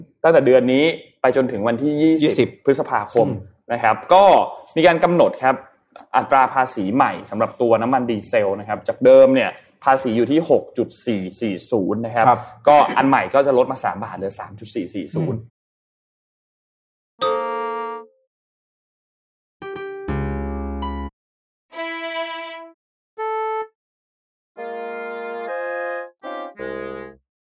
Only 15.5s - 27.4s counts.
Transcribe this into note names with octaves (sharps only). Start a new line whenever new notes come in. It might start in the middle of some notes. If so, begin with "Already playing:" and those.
A#3 D#4 A4 C5 D#6
G4
G4
C#2
B5
E4
A4
G#3 A#3 F4
F4 C5 D#5 G#5
C4 C#4 D#4 F4 G4
C2 G#3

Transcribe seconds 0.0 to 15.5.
ตั้งแต่เดือนนี้ ไปจนถึงวันที่ยี่สิบ20พฤษภาคมอืมนะครับ ก็ มีการกำหนดครับอัตราภาษีใหม่สำหรับตัวน้ำมันดีเซลนะครับ จากเดิมเนี่ยภาษีอยู่ที่ 6.440 นะครับครับ ก็อันใหม่ก็จะลดมา 3 บาทเหลืออืม